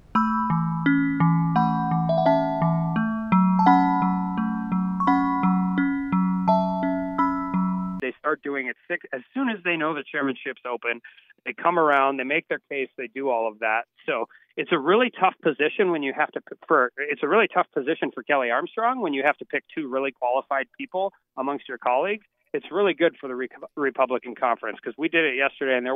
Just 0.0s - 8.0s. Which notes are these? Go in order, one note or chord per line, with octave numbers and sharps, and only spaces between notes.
A3 B5 E6
E3
C#4
E3
A3 F#5 B5
E3
E5
F#5
C#4 E5 A5
E3
A3
F#3
A5
C#4 F#5 B5
F#3
A3
F#3
C#6
C#4 F#5 B5
F#3
C#4
F#3
F#3 E5 A5
C#4
C#4 B5 E6
F#3